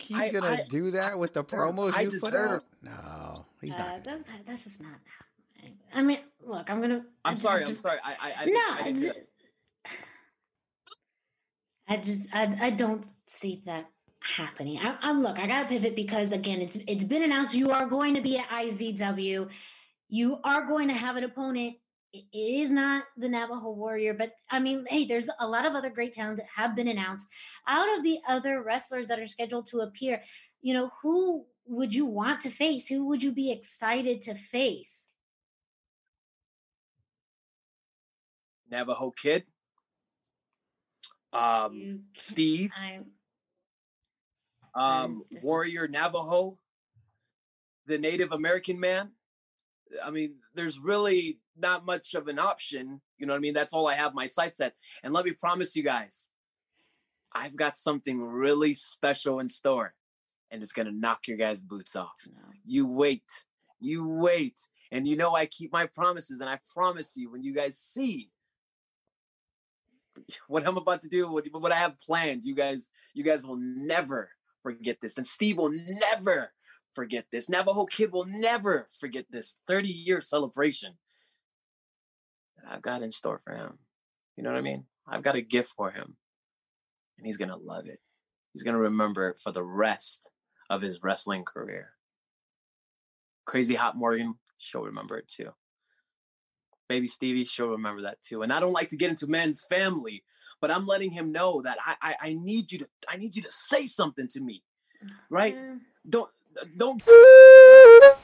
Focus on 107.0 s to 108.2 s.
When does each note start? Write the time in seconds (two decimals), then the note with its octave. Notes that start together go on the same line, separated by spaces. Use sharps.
107.09 A#4
107.24 C5
107.85 A#4
108.01 C#5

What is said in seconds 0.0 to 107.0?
he's I, gonna I, do that with the promos I, you put out? No, he's uh, not. That's, that's just not. I mean, look, I'm gonna. I'm sorry. I'm sorry. I. I, I no. I just I, I don't see that happening. I, I look, I gotta pivot because again, it's it's been announced you are going to be at IZW. You are going to have an opponent. It is not the Navajo Warrior, but I mean, hey, there's a lot of other great talents that have been announced. Out of the other wrestlers that are scheduled to appear, you know, who would you want to face? Who would you be excited to face? Navajo Kid um, Steve, I'm, um, Warrior Navajo, the Native American man. I mean, there's really not much of an option. You know what I mean? That's all I have my sights set. And let me promise you guys, I've got something really special in store, and it's gonna knock your guys' boots off. No. You wait, you wait, and you know I keep my promises, and I promise you when you guys see what I'm about to do, what, what I have planned, you guys, you guys will never forget this. And Steve will never forget this. Navajo Kid will never forget this 30 year celebration that I've got in store for him. You know what I mean? I've got a gift for him and he's going to love it. He's going to remember it for the rest of his wrestling career. Crazy Hot Morgan, she'll remember it too. Baby Stevie, she'll remember that too. And I don't like to get into men's family, but I'm letting him know that I, I, I need you to I need you to say something to me, right? Mm. Don't don't